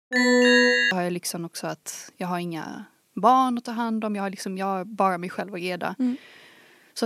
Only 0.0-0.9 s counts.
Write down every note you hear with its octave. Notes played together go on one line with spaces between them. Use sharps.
B3 A6 B6
G#6 A#6 F7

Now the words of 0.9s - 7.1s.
har jag liksom också att jag har inga barn att ta hand om. Jag har, liksom, jag har bara mig själv att reda. Mm. Så